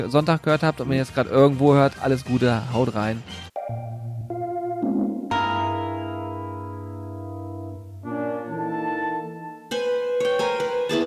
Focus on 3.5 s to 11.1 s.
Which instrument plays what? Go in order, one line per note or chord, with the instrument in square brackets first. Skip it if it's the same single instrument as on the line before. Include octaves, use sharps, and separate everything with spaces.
[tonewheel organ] D5 D#5 F5 G5
A#2
F4 F5
G#3 A#3 C4 C#4 D#4 F4
[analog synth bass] G2 [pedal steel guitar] A#3 E4 G#4 [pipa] A#4
[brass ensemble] A#2 C#4 D4
E3 A#3 D#4 A4 A5
[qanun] B4 C5 G#5
C#5 G5
A#4 C5 G#5
B4
B3 E4 G#4 A5